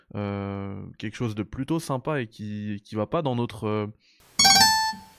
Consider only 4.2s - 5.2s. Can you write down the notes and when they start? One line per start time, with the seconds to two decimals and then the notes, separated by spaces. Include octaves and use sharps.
4.39 C#6
4.45 G5
4.50 C#6
4.55 G5
4.61 A5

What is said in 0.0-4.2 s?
euh, quelque chose de plutôt sympa et qui, qui va pas dans notre...